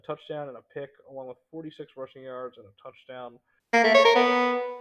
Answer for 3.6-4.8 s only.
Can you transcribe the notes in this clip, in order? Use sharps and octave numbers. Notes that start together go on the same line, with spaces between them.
A#3
A3
C#5
A#4
B3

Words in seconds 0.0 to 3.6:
touchdown and a pick, along with 46 rushing yards and a touchdown.